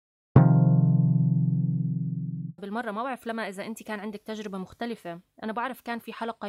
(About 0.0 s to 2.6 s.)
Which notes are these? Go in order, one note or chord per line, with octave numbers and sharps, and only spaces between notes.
C3 D#3 F3